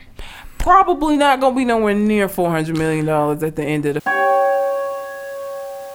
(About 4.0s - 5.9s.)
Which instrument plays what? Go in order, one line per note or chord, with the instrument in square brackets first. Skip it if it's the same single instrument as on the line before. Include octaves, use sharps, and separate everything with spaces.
[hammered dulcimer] C#5 G5